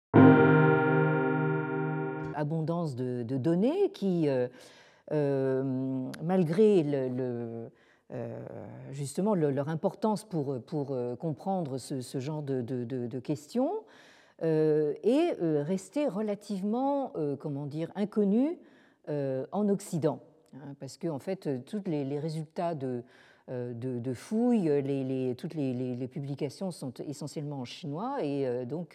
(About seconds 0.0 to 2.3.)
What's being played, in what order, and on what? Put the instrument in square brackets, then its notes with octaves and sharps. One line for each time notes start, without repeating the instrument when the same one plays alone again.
[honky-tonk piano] C3 D#3 C4